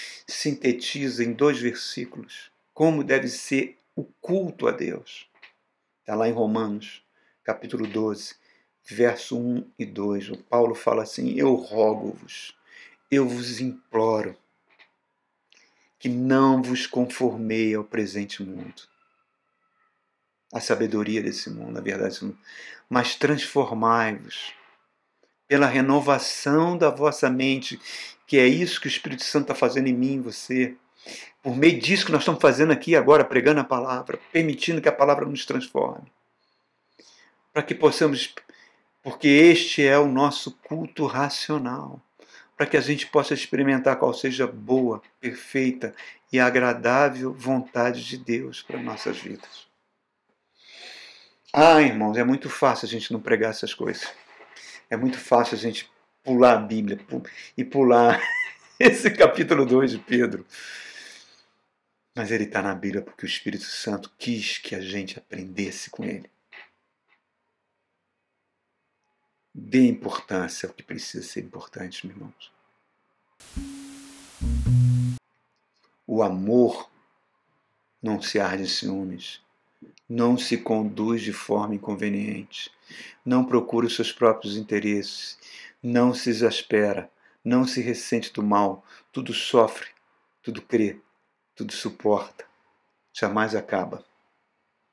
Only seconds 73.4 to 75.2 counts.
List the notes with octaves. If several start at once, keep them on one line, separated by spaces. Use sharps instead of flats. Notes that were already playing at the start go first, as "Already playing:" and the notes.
C#4
C2 A#3
E2 B2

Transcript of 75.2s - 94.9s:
O amor não se arde em ciúmes, não se conduz de forma inconveniente, não procura os seus próprios interesses, não se exaspera, não se ressente do mal, tudo sofre, tudo crê, tudo suporta, jamais acaba.